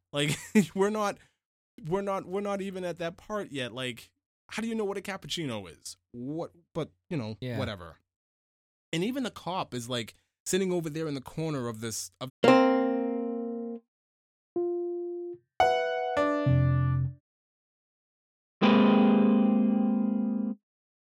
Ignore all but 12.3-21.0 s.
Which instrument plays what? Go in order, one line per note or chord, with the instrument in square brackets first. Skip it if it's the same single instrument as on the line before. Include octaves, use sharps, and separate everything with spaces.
[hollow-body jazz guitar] A#3 C4
[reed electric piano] F4
[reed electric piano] B4 E5 [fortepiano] F#5
[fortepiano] D4
[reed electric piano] F2 C3
[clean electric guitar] G#3 A#3 C4 G4 G#4 B4